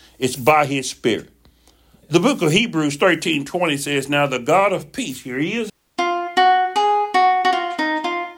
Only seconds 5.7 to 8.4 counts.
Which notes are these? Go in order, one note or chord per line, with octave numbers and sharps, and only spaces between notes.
F4
F#4
G#4
F#4
F#4
F4
D#4
F4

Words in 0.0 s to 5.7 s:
It's by His Spirit. The book of Hebrews 13 20 says, Now the God of peace, here he is